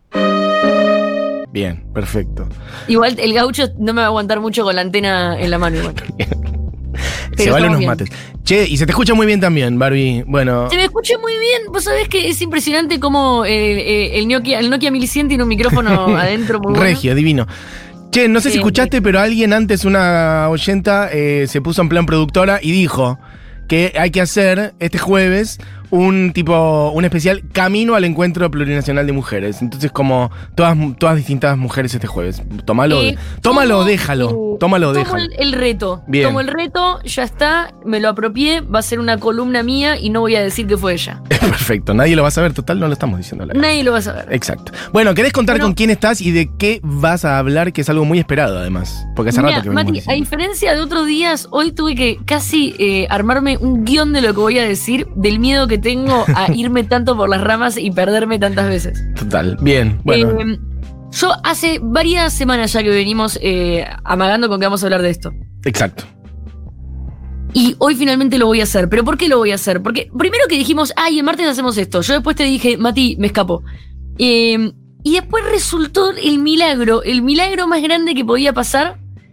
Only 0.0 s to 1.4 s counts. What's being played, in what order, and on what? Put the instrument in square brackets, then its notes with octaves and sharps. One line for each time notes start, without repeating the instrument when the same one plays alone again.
[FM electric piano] G3 D4 C5 [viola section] D#5
[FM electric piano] G#3 C#4 D5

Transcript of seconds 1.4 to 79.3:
Bien, perfecto. Igual el gaucho no me va a aguantar mucho con la antena en la mano igual. se valen unos bien. mates. Che, y se te escucha muy bien también, Barbie. Bueno, Se me escucha muy bien. Vos sabés que es impresionante cómo eh, eh, el, Nokia, el Nokia 1100 tiene un micrófono adentro muy bueno. regio, divino. Che, no sé si Sí. escuchaste, pero alguien antes, una oyenta, eh, se puso en plan productora y dijo que hay que hacer este jueves un tipo, un especial camino al encuentro plurinacional de mujeres. Entonces, como todas, todas distintas mujeres este jueves. Tómalo, Eh, tómalo, tomo, déjalo. Tómalo, Tomo déjalo. el, el reto. Bien. Tomo el reto, ya está, me lo apropié, va a ser una columna mía y no voy a decir que fue ella. Perfecto, nadie lo va a saber, total, no lo estamos diciendo. Nadie lo va a saber. Exacto. Bueno, ¿querés contar Bueno. con quién estás y de qué vas a hablar? Que es algo muy esperado, además. Porque hace rato que Mati, a diferencia de otros días, hoy tuve que casi eh, armarme un guion de lo que voy a decir, del miedo que tengo a irme tanto por las ramas y perderme tantas veces. Total, bien. Bueno, Eh, yo hace varias semanas ya que venimos eh, amagando con que vamos a hablar de esto. exacto. Y hoy finalmente lo voy a hacer. ¿Pero por qué lo voy a hacer? Porque primero que dijimos, ay, el martes hacemos esto. Yo después te dije, Mati, me escapo. Eh, y después resultó el milagro, el milagro más grande que podía pasar,